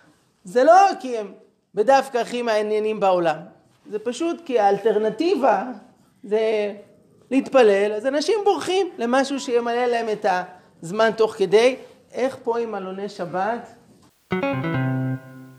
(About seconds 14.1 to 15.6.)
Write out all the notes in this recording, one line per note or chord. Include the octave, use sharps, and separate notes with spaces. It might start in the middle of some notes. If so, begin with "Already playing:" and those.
F#3
C#4
C3
E3
C3